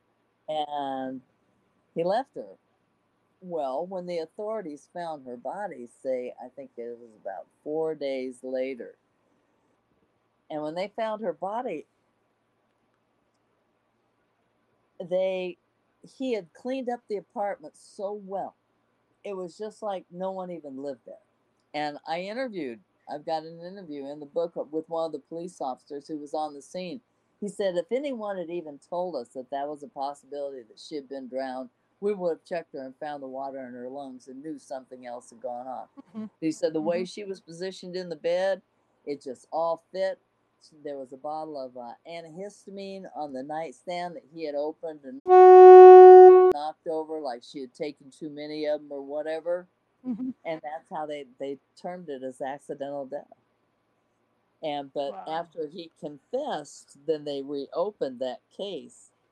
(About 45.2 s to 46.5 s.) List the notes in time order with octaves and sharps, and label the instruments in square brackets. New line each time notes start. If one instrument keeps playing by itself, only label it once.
[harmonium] F#4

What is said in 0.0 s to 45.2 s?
And he left her. Well, when the authorities found her body, say, I think it was about four days later, and when they found her body, they he had cleaned up the apartment so well. It was just like no one even lived there. And I interviewed, I've got an interview in the book with one of the police officers who was on the scene. He said if anyone had even told us that that was a possibility that she had been drowned, we would have checked her and found the water in her lungs and knew something else had gone on. Mhm. He said the way she was positioned in the bed, it just all fit. There was a bottle of uh, antihistamine on the nightstand that he had opened and